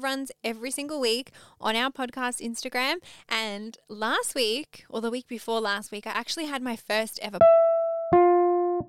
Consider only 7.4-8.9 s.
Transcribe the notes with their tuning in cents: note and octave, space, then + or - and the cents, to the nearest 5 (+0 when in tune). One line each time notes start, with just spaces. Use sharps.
E5 +10
F4 +15